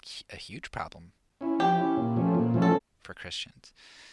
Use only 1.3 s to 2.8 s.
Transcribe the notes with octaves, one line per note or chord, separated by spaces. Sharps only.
C#4 E4
F3 G4
C#4 E4
A#2
F3 A3 C#4
A#2
F3 A3 C#4
A4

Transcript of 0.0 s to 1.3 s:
a huge problem